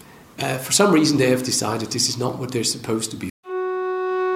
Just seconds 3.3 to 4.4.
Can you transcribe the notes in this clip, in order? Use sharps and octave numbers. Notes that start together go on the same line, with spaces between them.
F#4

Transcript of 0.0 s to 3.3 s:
Uh, for some reason, they have decided this is not what they're supposed to be